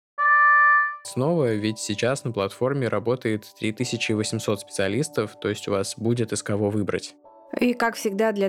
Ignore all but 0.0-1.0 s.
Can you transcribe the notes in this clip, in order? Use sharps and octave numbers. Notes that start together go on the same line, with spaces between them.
D5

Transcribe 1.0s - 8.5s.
снова, ведь сейчас на платформе работает 3800 специалистов, то есть у вас будет из кого выбрать. И как всегда для